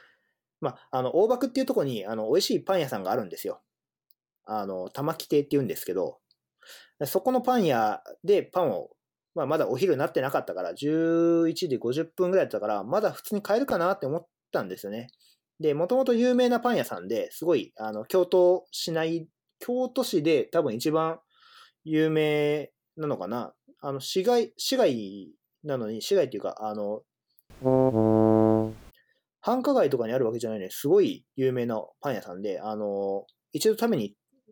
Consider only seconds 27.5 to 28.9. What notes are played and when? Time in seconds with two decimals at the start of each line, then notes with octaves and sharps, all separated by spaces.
27.64 C3
27.92 A2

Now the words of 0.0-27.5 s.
まあ、あの、大爆っていうとこに、あの、美味しいパン屋さんがあるんですよ。あの、玉木亭って言うんですけど、そこのパン屋でパンを まあまだお昼になってなかったから、11時50分ぐらいだったから、まだ普通に買えるかなって思ったんですよね。で、もともと有名なパン屋さんで、すごい、あの、京都市内、京都市で多分一番有名なのかな。あの、市街、市街なのに、市街っていうか、あの、